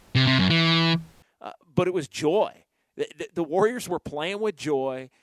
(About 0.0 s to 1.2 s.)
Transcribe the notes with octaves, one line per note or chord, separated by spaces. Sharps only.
C3
C3
F#2
E3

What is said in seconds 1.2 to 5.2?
Uh, but it was joy. The, the, Warriors were playing with joy.